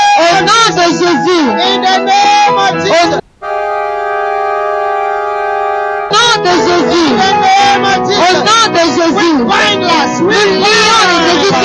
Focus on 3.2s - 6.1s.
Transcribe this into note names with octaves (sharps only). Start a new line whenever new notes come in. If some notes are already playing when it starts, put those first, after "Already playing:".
G4 G#4 D#5 F5 G5 D6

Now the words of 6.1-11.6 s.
nom de Jésus. In the name of Au Jesus. nom de Jésus. Bind lust. We Nous lions les bind.